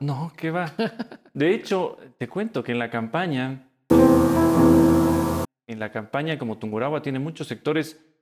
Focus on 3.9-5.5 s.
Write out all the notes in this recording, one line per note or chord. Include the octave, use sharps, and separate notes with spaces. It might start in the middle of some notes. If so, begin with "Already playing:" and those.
Already playing: F1 E2 E3
C4
E4
F1 E2 E3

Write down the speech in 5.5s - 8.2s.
en la campaña como Tungurahua tiene muchos sectores